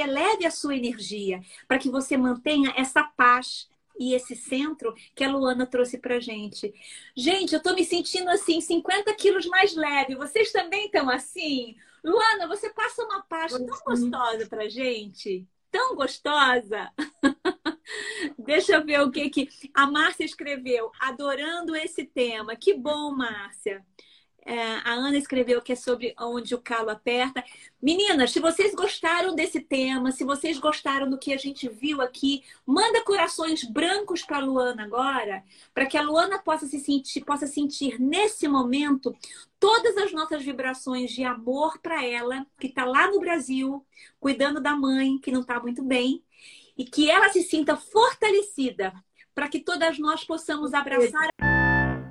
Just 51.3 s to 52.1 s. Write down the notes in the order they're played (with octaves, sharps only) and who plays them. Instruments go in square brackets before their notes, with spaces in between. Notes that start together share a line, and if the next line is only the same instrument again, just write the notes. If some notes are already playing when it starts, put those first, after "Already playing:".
[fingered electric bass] C2 [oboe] A5